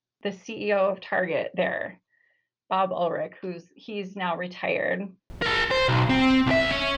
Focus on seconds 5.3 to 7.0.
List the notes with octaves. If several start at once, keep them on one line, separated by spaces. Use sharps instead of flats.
A#4 A5
C5
B1
C4
C2 E5
C#4